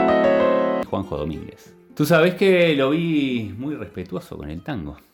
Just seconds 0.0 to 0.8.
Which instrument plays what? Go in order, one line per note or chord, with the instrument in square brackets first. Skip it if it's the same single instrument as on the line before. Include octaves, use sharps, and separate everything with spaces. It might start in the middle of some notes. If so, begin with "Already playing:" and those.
Already playing: [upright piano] F#3 A3 C4 E4 E5 F#5
D#5
C#5
C5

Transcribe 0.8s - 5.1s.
Juanjo Domínguez. Tú sabes que lo vi muy respetuoso con el tango,